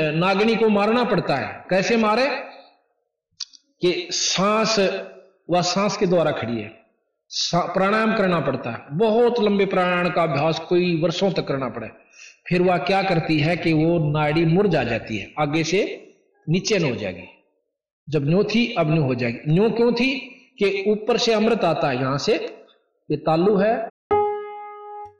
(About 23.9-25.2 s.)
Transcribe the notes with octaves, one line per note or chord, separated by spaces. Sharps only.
G#4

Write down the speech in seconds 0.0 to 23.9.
नागनी को मारना पड़ता है। कैसे मारे? कि सांस, वह सांस के द्वारा खड़ी है। प्राणायाम करना पड़ता है। बहुत लंबे प्राणायाम का अभ्यास कोई वर्षों तक करना पड़े। फिर वह क्या करती है कि वो नाड़ी मुरझा जाती है। आगे से नीचे न हो जाएगी। जब न्यो थी अब न्यू हो जाएगी। न्यो क्यों थी? कि ऊपर से अमृत आता है, यहाँ से ये तालू है।